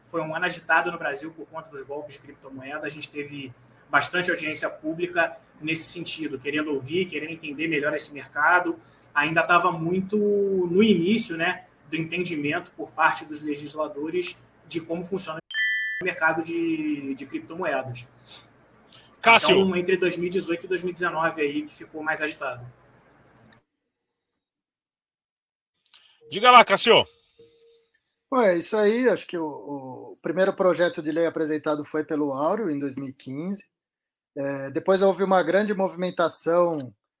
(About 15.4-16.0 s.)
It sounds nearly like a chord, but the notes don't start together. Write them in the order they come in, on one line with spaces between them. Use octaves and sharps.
G7 A6 B6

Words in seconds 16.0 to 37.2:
o mercado de, de criptomoedas. Cássio. Então, entre 2018 e 2019 aí que ficou mais agitado. Diga lá, Cassio. É isso aí. Acho que o, o, primeiro projeto de lei apresentado foi pelo Áureo em 2015. É, depois houve uma grande movimentação